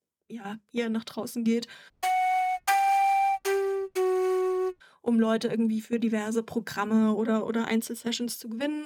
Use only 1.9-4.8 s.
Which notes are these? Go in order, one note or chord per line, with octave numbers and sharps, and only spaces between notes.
F#5
G5
G4
F#4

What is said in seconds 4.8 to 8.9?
um Leute irgendwie für diverse Programme oder, oder Einzelsessions zu gewinnen.